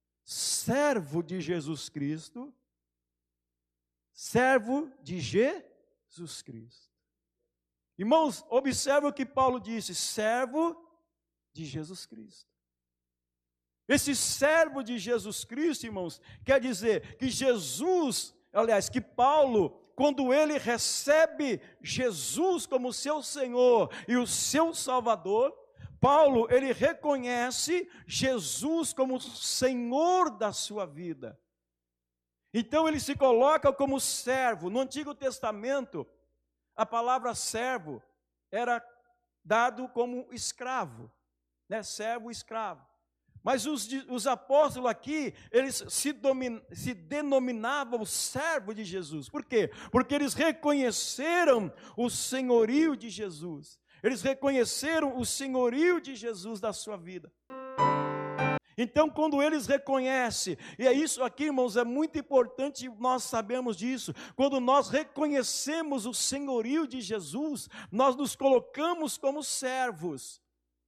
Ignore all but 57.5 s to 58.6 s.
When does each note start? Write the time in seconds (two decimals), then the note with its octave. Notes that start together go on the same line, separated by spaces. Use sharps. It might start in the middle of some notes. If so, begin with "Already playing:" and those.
Already playing: C4
57.77 D3 G3 C4 B5
58.38 D3 G3 C4 G5